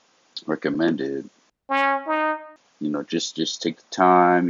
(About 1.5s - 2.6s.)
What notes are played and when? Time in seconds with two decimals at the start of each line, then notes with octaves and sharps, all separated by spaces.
1.70 C#4
2.07 D#4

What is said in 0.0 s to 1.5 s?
recommend it.